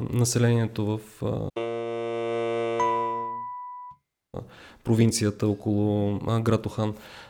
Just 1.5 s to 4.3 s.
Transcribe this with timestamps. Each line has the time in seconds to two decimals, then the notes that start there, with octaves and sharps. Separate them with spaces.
1.57 A#2
2.80 B5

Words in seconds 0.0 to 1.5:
населението в